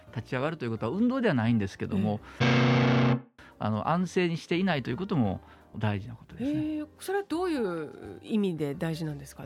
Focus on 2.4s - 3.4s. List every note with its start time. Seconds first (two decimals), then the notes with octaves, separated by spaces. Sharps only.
2.41 C3 A#3 B3